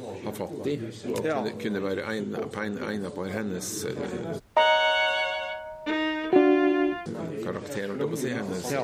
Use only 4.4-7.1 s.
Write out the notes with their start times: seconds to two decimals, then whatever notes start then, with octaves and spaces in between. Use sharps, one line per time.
4.57 C#5 D#5 F#5 A#5
5.86 D#4
6.33 D4 F4 F#4